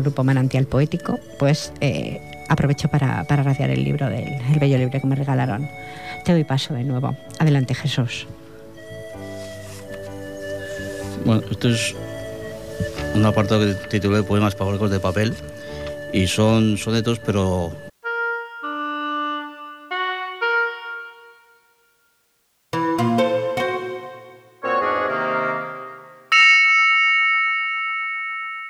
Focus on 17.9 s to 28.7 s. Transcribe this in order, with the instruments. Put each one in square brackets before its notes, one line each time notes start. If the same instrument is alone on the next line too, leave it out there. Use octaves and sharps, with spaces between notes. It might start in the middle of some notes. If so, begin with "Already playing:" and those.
[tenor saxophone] A#4
D4
F#4
A#4
[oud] E3
A#2 F4
A4 C5
F#4 C5
[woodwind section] A#2 C4 F#4 C#5
E2 G#2 C#4 D4 F#4 G#4
C3 D#3 A#3
[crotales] E6 A#6 C#7 E7 F7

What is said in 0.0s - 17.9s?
grupo Manantial Poético, pues eh, aprovecho para, para radiar el libro del el bello libro que me regalaron. Te doy paso de nuevo. Adelante, Jesús. Bueno, esto es un apartado que titulé Poemas pavóricos de papel y son sonetos pero